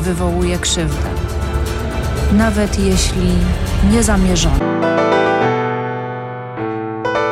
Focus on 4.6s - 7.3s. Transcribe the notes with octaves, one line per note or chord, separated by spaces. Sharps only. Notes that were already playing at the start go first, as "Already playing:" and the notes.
Already playing: A2 E3 G3 B3 A4 D5
B4 E5
A4 D5
G4 B4
G4
B2 B3 A4
A2 A3
B4
A4 D5